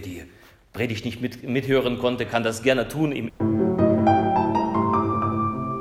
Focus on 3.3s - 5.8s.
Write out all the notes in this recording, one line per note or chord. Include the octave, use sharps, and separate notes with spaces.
A2
F#3
A2 D#5
A2
G5
F#3
A2 A5
G3 A#5
A2 C6
A2 D6
A2
D6
A2
C3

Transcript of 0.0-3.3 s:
die Predigt nicht mit, mithören konnte, kann das gerne tun im